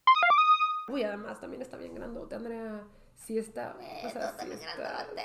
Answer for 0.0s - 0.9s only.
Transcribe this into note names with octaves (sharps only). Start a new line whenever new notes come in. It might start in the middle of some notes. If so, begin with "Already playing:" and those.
C6
D#6
F5
D6
D#6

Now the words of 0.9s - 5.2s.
Uy, además también está bien grandote, Andrea. Sí está. O sea, todos sí está.